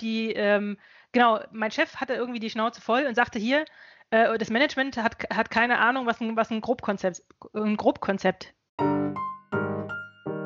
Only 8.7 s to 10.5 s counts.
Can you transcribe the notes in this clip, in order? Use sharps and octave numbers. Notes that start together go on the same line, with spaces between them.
G2 D3 G3 A#5
C6
G#2 D#3 G3 F6
F6
D#3 G3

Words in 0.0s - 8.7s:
die, ähm, genau, mein Chef hatte irgendwie die Schnauze voll und sagte hier, äh, das Management hat, hat keine Ahnung, was ein, was ein Grobkonzept, ein Grobkonzept